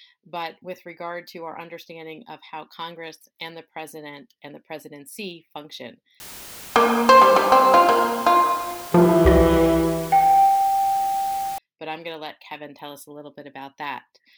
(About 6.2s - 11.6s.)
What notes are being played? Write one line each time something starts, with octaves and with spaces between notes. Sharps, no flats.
A#3
C5
G3
G3
C4
F4
A#3
F4
E3 F3 G4 E5
C2 F#4 D5
G5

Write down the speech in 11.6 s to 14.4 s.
But I'm going to let Kevin tell us a little bit about that.